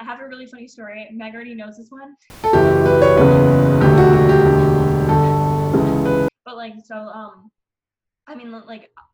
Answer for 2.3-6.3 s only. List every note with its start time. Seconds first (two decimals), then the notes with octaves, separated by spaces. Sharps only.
2.44 A4
2.53 F#1 F#2 E3 G4
2.86 B4
3.02 C#5
3.17 F#1 E2 C#3 B4
3.80 E1 D2 D3 G4
3.98 F#4
4.13 F#4
4.29 G4
4.44 E1 D2 D3
5.08 G1 G2 D3 A4
5.73 C#2 C#3 E3
6.05 B4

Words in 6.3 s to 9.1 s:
but like so um I mean like